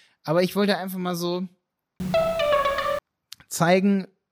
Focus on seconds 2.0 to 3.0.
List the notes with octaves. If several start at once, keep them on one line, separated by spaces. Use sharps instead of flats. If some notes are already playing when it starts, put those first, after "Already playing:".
Already playing: D2 F#3
E5
D5
C#5
C#5
D5